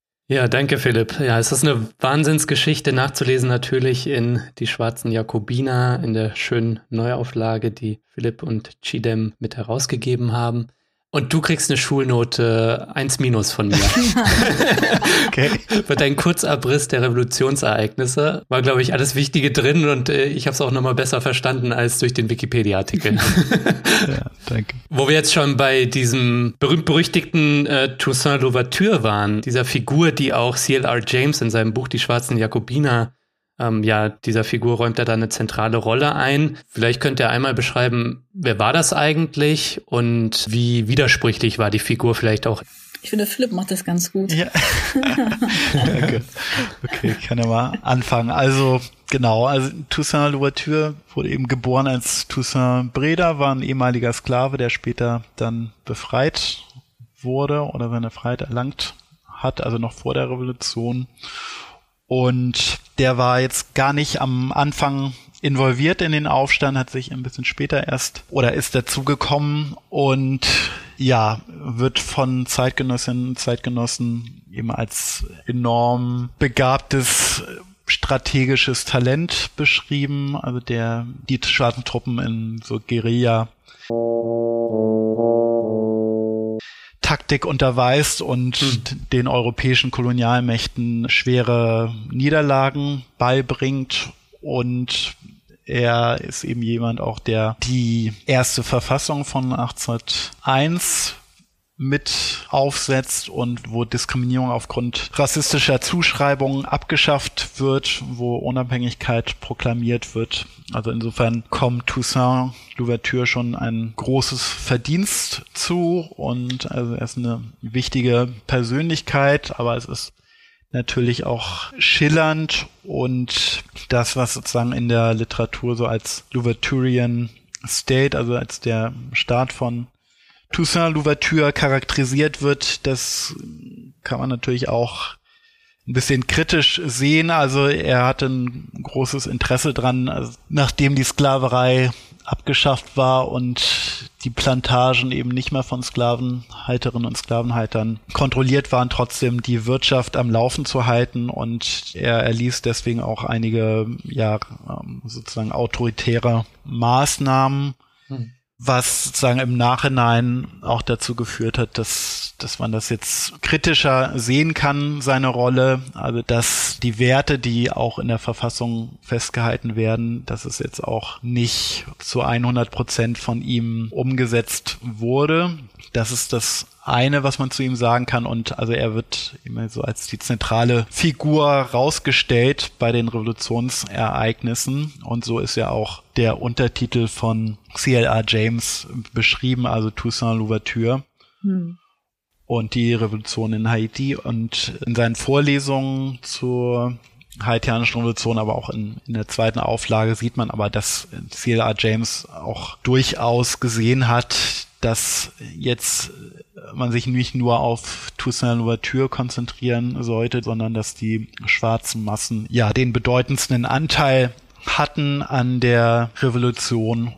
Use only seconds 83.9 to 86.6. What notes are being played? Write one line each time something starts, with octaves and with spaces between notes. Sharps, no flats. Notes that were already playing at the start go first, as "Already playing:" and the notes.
Already playing: A#2
A#2
A2
A#2
A2